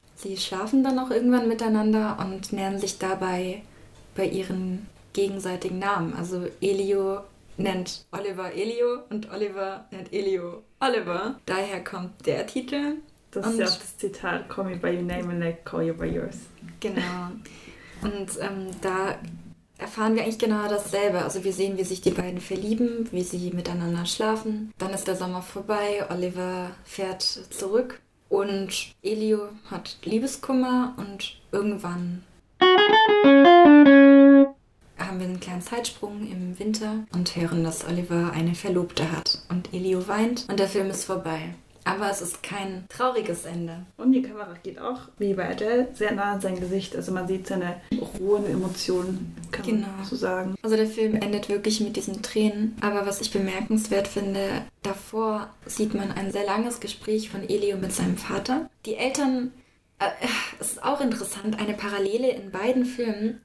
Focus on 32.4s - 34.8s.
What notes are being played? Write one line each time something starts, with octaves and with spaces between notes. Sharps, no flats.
F#4
G#4
G#4
A4
G#4
C#4
F4
D4
C#4